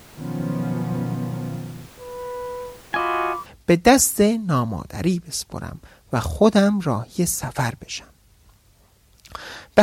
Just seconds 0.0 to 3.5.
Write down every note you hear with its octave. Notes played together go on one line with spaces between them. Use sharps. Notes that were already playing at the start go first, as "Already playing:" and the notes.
F#2 B2 D#3 F3 B3 C#4
B4
F4 F#4 D#5 G#5 B5 C#6 D6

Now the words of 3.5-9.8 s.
به دست نامادری بسپرم و خودم راهی سفر بشم. به